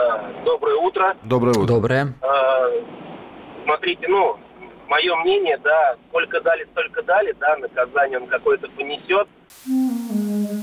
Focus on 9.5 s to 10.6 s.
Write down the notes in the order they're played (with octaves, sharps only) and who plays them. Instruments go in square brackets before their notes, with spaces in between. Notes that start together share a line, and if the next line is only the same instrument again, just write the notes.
[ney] C4
A#3
G#3
G#3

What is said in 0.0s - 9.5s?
Доброе утро. Доброе утро. Доброе. Смотрите, ну, мое мнение, да, сколько дали, столько дали, да, наказание он какое-то понесет.